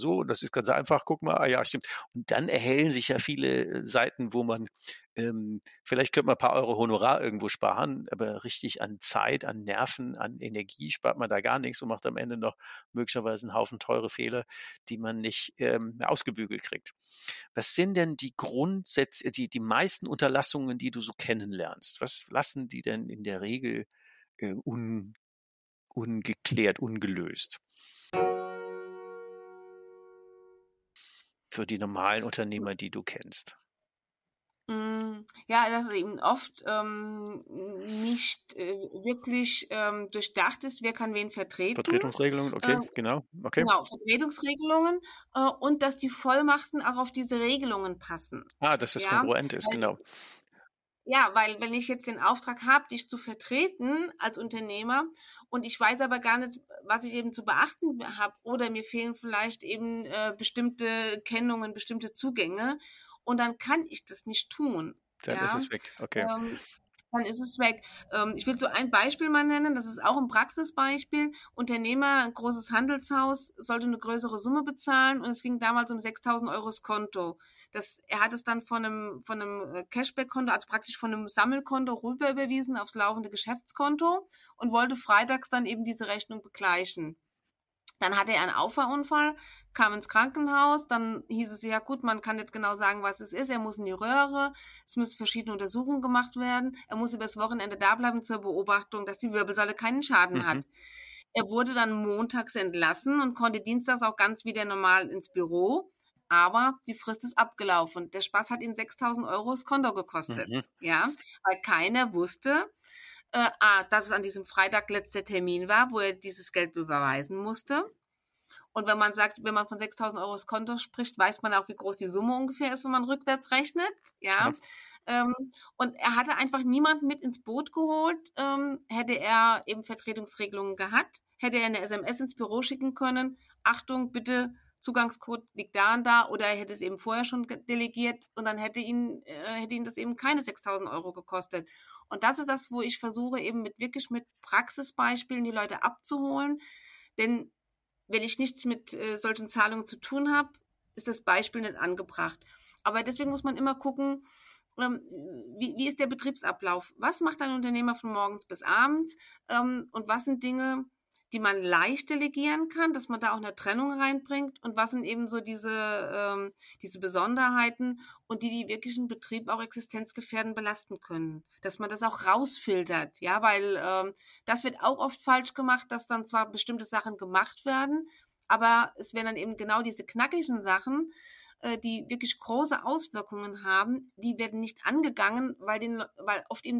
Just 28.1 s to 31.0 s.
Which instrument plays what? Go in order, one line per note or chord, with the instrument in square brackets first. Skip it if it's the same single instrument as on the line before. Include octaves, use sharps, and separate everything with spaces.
[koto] F#3 [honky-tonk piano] F#4 A#4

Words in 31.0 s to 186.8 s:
Für die normalen Unternehmer, die du kennst. Mm, ja, dass es eben oft ähm, nicht äh, wirklich ähm, durchdacht ist, wer kann wen vertreten. Vertretungsregelungen, okay, ähm, genau. Okay. Genau, Vertretungsregelungen äh, und dass die Vollmachten auch auf diese Regelungen passen. Ah, dass das ja? kongruent ist, genau. Ja, weil wenn ich jetzt den Auftrag habe, dich zu vertreten als Unternehmer und ich weiß aber gar nicht, was ich eben zu beachten habe oder mir fehlen vielleicht eben äh, bestimmte Kennungen, bestimmte Zugänge und dann kann ich das nicht tun. Dann ja? ist es weg, okay. Ähm, dann ist es weg. Ähm, ich will so ein Beispiel mal nennen, das ist auch ein Praxisbeispiel. Unternehmer, ein großes Handelshaus, sollte eine größere Summe bezahlen und es ging damals um 6.000 Euro das Konto. Das, er hat es dann von einem, von einem äh, Cashback-Konto, also praktisch von einem Sammelkonto rüber überwiesen aufs laufende Geschäftskonto und wollte freitags dann eben diese Rechnung begleichen. Dann hatte er einen Auffahrunfall, kam ins Krankenhaus, dann hieß es, ja gut, man kann nicht genau sagen, was es ist, er muss in die Röhre, es müssen verschiedene Untersuchungen gemacht werden, er muss übers Wochenende da bleiben zur Beobachtung, dass die Wirbelsäule keinen Schaden mhm. hat. Er wurde dann montags entlassen und konnte dienstags auch ganz wieder normal ins Büro. Aber die Frist ist abgelaufen. Der Spaß hat ihn 6000 Euro das Konto gekostet. Mhm. Ja, weil keiner wusste, äh, ah, dass es an diesem Freitag letzter Termin war, wo er dieses Geld überweisen musste. Und wenn man sagt, wenn man von 6.000 Euro das Konto spricht, weiß man auch, wie groß die Summe ungefähr ist, wenn man rückwärts rechnet. Ja. ja. Ähm, und er hatte einfach niemanden mit ins Boot geholt. Ähm, hätte er eben Vertretungsregelungen gehabt, hätte er eine SMS ins Büro schicken können. Achtung, bitte Zugangscode liegt da und da oder er hätte es eben vorher schon delegiert und dann hätte ihn, äh, hätte ihn das eben keine 6000 Euro gekostet. Und das ist das, wo ich versuche eben mit wirklich mit Praxisbeispielen die Leute abzuholen. Denn wenn ich nichts mit äh, solchen Zahlungen zu tun habe, ist das Beispiel nicht angebracht. Aber deswegen muss man immer gucken, ähm, wie, wie ist der Betriebsablauf? Was macht ein Unternehmer von morgens bis abends? Ähm, und was sind Dinge, die man leicht delegieren kann, dass man da auch eine Trennung reinbringt und was sind eben so diese, ähm, diese Besonderheiten und die die wirklichen Betrieb auch existenzgefährden belasten können. Dass man das auch rausfiltert, ja, weil ähm, das wird auch oft falsch gemacht, dass dann zwar bestimmte Sachen gemacht werden, aber es werden dann eben genau diese knackigen Sachen, äh, die wirklich große Auswirkungen haben, die werden nicht angegangen, weil, den, weil oft eben